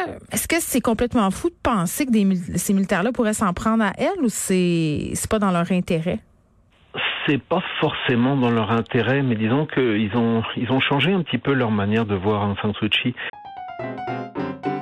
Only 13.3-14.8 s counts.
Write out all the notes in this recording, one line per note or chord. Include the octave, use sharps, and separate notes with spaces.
G#5
G5
F#5
F5
B2 G#3 C4 E5
F#5
B2 G#3 C4 F5
F#2 D3 G3 C4
D3 G3 C4 F#5